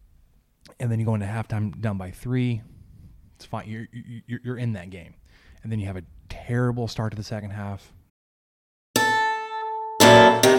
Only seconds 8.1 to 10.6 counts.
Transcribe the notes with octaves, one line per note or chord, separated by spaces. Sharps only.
A4
F#2 A#2 E4 A4
C3 D#3